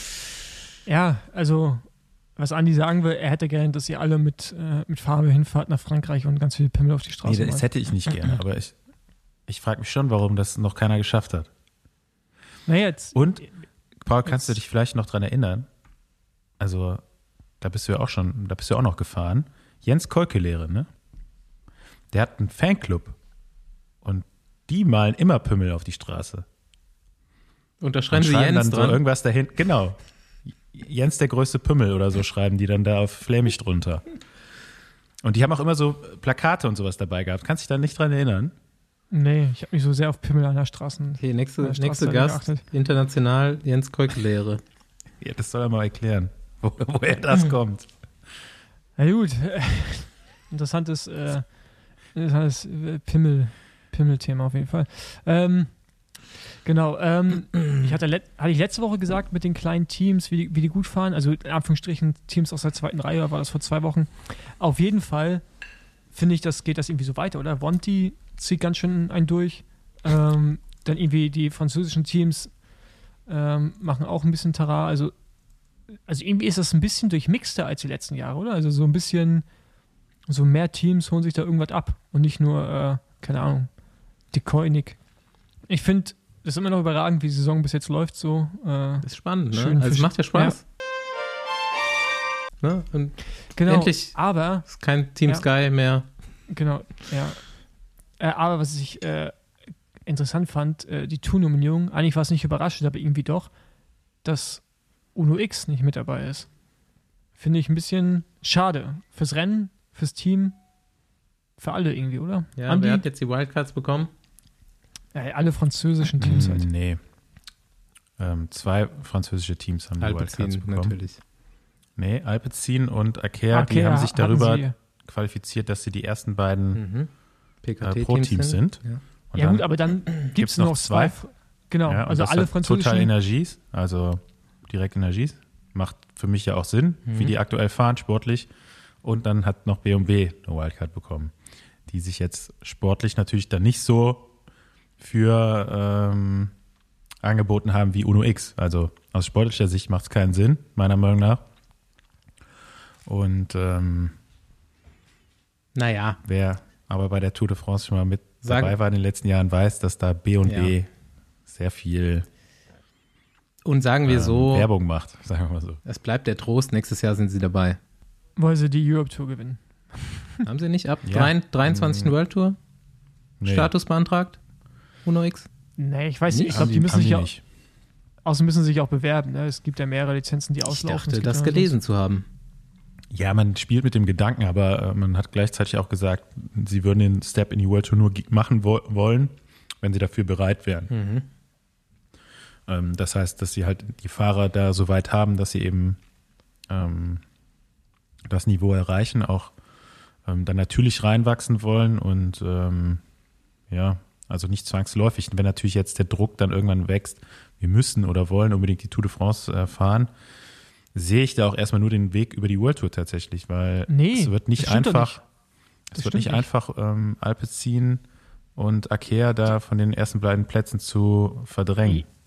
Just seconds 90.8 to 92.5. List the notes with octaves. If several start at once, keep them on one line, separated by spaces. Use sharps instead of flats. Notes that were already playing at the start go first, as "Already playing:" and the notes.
Already playing: C5
A#4 D5 F5
C5 A5 C6
D5 A#5 D6
C5